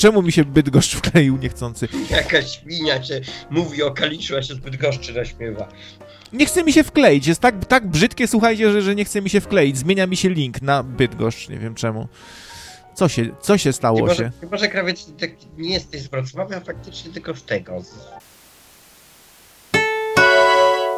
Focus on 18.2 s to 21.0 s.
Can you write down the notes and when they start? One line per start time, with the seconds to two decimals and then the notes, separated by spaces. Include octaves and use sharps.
19.74 A4
20.17 F#4 C#5 E5 B5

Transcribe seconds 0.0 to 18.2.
Czemu mi się Bydgoszcz wkleił niechcący? Jaka świnia cię mówi o Kaliszu, a się z Bydgoszczy zaśmiewa. Nie chce mi się wkleić, jest tak, tak brzydkie, słuchajcie, że, że nie chce mi się wkleić. Zmienia mi się link na Bydgoszcz, nie wiem czemu. Co się, co się stało chyba, się? Chyba, że krawiec tak nie jesteś z Wrocławia, faktycznie tylko z tego, z